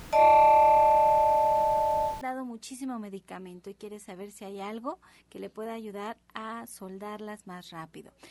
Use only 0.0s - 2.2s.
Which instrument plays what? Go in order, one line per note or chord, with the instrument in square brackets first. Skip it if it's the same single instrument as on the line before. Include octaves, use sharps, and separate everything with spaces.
[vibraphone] D5 D#5 A5